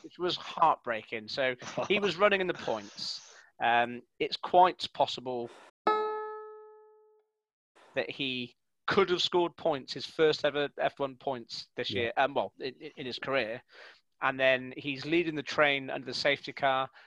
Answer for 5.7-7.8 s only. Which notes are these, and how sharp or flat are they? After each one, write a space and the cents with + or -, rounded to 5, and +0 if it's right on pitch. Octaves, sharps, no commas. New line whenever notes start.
A4 -40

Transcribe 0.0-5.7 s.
which was heartbreaking. So he was running in the points. Um, it's quite possible